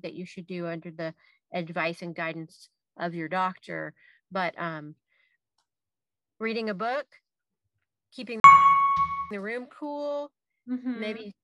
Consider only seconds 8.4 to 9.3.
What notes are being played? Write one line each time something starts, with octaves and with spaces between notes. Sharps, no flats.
C#6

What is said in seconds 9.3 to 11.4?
the room cool, mm-hmm. maybe